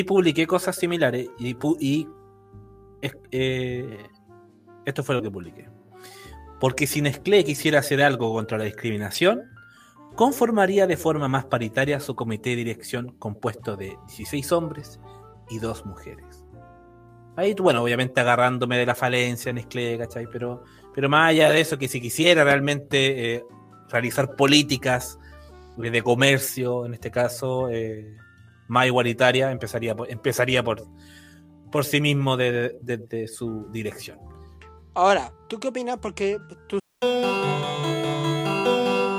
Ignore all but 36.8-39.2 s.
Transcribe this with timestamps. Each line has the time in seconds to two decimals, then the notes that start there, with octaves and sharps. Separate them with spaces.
37.02 B3
37.23 G3
37.43 D3
37.63 D3
37.84 E4
38.04 D3
38.24 E4
38.46 G3
38.65 B3
38.86 G3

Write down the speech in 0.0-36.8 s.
publiqué cosas similares y, eh, esto fue lo que publiqué. Porque si Nestlé quisiera hacer algo contra la discriminación, conformaría de forma más paritaria su comité de dirección compuesto de 16 hombres y dos mujeres. Ahí, bueno, obviamente agarrándome de la falencia Nestlé, ¿cachai? Pero, pero más allá de eso, que si quisiera realmente eh, realizar políticas de comercio, en este caso, eh, más igualitaria, empezaría por, empezaría por, por sí mismo de, de- de su dirección. Ahora, ¿tú qué opinas? Porque tú